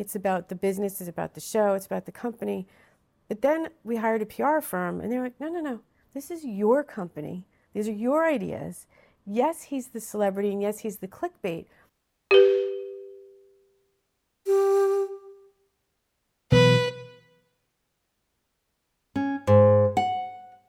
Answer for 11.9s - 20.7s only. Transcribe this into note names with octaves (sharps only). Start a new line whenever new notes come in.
G4 B4
G4
B2 E3 F#3 B4
C#4
G#2
F#5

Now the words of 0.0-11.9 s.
It's about the business, it's about the show, it's about the company. But then we hired a PR firm and they're like, no, no, no, this is your company. These are your ideas. Yes, he's the celebrity and yes, he's the clickbait.